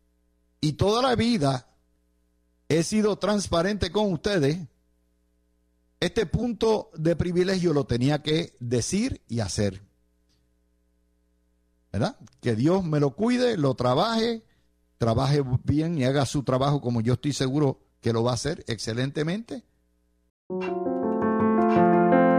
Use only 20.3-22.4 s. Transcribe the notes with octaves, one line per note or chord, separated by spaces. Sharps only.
F#3
F4
C4
A3
A3
A3
F4
F3
F4
C4